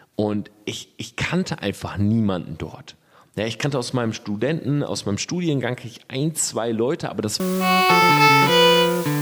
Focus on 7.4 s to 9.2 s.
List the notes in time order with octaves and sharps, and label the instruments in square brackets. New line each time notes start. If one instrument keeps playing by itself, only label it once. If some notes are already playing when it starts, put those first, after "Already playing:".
Already playing: [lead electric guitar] F#3
[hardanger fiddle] F#4
[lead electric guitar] F3 [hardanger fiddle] A4
[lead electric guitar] F3
D3
[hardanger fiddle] A4
[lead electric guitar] C#3
F#3
[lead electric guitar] F3 [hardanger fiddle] B4
[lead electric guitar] D3